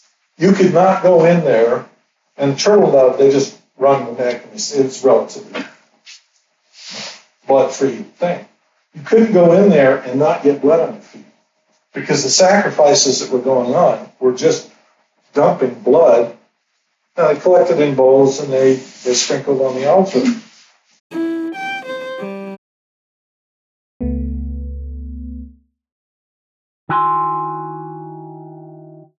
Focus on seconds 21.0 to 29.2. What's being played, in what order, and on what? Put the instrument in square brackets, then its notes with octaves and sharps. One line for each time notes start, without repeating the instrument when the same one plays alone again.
[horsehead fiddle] E4
G5
C5
G3
[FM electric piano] C#2 A3 B3
[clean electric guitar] D#3 E4 F#4 G#5 B5 C6